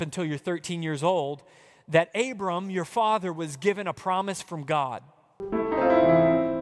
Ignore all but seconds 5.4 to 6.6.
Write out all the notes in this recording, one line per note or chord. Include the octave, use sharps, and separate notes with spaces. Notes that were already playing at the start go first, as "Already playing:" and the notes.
Already playing: G3
A3 E4
D#4
C4 F4
E4
E3
E4
C4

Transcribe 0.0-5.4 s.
until you're 13 years old, that Abram, your father, was given a promise from God.